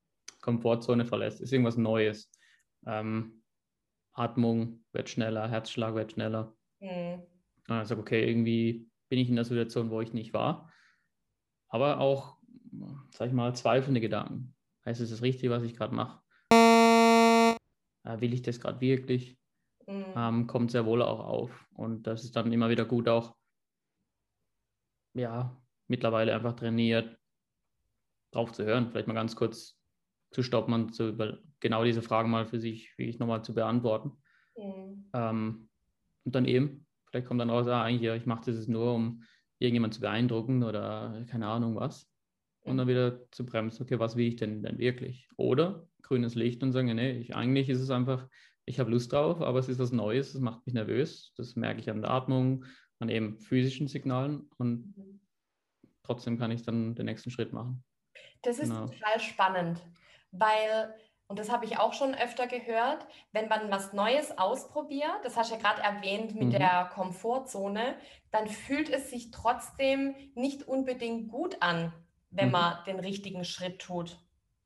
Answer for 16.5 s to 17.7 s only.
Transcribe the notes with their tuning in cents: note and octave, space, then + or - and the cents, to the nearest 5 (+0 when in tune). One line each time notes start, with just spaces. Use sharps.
A#3 -30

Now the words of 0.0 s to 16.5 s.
Komfortzone verlässt. Ist irgendwas Neues. Ähm, Atmung wird schneller, Herzschlag wird schneller. Mhm. Ich sage, okay, irgendwie bin ich in der Situation, wo ich nicht war. Aber auch, sag ich mal, zweifelnde Gedanken. Heißt es das richtig, was ich gerade mache?